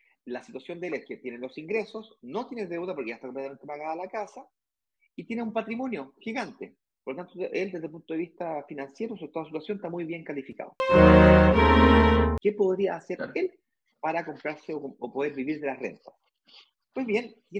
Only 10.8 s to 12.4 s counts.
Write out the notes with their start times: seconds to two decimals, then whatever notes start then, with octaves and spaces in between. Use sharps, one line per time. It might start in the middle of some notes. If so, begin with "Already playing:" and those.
Already playing: C5
10.91 D#2 D#3 F#3
11.54 D#2 C#3 A3 C4 A#4